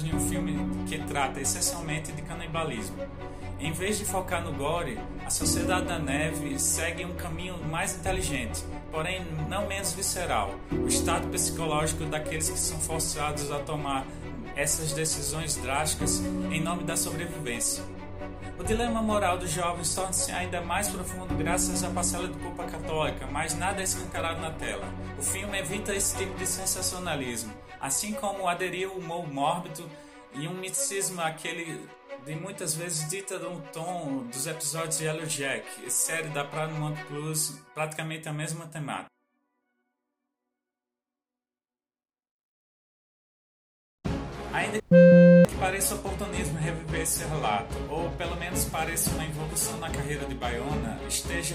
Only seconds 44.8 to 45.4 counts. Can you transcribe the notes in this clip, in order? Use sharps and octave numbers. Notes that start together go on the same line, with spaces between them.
F3 C5
F3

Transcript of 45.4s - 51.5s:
que pareça oportunismo reviver esse relato, ou pelo menos pareça uma evolução na carreira de Bayona, esteja